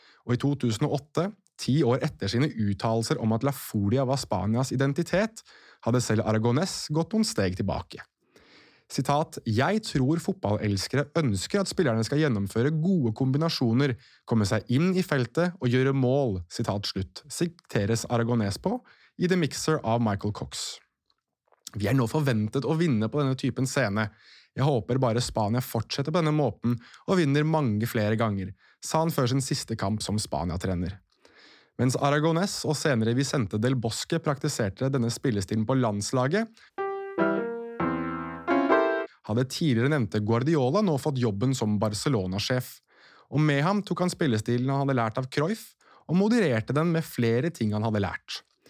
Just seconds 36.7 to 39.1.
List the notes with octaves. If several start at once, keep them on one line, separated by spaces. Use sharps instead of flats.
G4
E3 G3 E5 F6
A#3
E2 C4
C4 C#4 E4 F4
E4 G4 A4 A#4 C5 E5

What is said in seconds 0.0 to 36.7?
og i 2008 Ti år etter sine uttalelser om at La Folia var Spanias identitet, hadde selv Aragones gått noen steg tilbake. Sitat, Jeg tror fotballelskere ønsker at spillerne skal gjennomføre gode kombinasjoner, komme seg inn i feltet og gjøre mål, sitat slutt, sikteres Aragones på i The Mixer av Michael Cox. Vi er nå forventet å vinne på denne typen scene. Jeg håper bare Spania fortsetter på denne måten og vinner mange flere ganger, sa han før sin siste kamp som Spania-trener. Mens Aragones og senere Vicente del Bosque praktiserte denne spillestilen på landslaget,